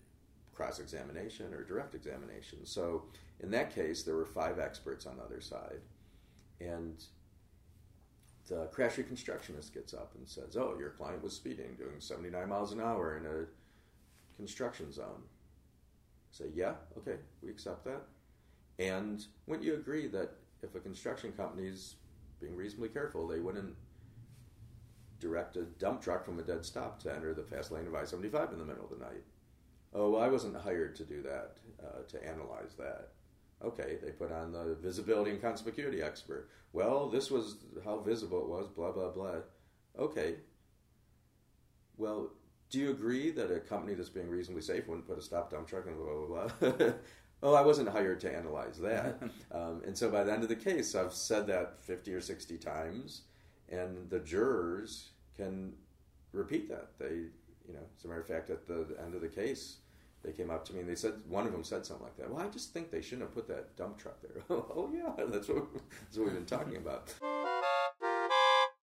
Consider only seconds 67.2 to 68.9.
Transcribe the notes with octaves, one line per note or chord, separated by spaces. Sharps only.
D4 C5
F#4 B4 F5
C#5 F5 A5 D#6
F4 G4 A#4
C5 G#5 B5 D6